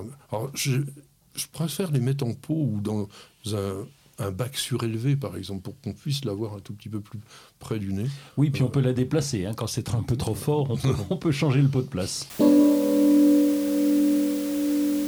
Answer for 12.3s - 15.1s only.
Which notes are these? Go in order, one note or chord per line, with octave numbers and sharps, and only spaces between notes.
G#3 B3 D4 B4 C#5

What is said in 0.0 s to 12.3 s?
un- Alors, je, je préfère les mettre en pot ou dans un, un bac surélevé, par exemple, pour qu'on puisse l'avoir un tout petit peu plus près du nez. Oui, puis on peut la déplacer. hein. Quand c'est un peu trop fort, on peut, on peut changer le pot de place.